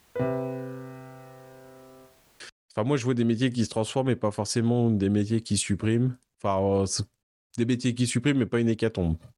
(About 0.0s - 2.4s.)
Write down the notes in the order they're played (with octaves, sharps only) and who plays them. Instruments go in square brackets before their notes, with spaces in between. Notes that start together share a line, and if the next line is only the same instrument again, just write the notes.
[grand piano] C3 B4